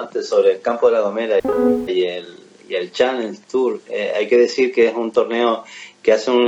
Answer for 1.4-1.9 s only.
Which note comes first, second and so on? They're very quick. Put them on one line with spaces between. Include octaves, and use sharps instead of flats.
C4 G#4 B4 B3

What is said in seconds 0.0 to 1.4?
antes sobre el campo de la Gomera